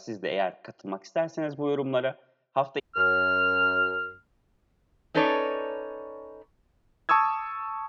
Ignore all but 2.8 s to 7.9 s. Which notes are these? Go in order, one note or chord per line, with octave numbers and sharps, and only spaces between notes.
F#2 F6
C#4 D#4 A4 B4 C#5 D5
A5 C#6 D#6 E6 G#6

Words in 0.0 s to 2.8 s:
siz de eğer katılmak isterseniz bu yorumlara hafta